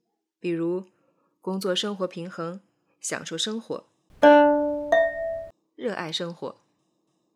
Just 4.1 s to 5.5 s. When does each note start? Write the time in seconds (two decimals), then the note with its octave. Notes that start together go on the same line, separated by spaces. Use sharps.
4.23 D4 D5
4.92 E5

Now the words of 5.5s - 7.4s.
热爱生活。